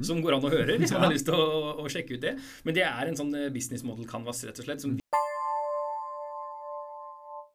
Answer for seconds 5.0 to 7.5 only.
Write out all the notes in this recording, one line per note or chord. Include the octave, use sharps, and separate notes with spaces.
D5 A5 C6